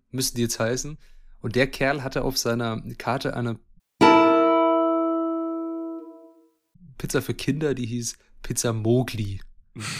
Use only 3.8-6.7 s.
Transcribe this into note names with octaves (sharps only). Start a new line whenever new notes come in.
E4 A#4 A5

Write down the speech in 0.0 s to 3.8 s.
müssten die jetzt heißen. Und der Kerl hatte auf seiner Karte eine